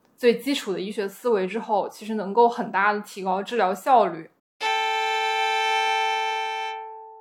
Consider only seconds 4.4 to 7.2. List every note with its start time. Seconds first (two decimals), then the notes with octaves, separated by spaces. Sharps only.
4.61 A4 G5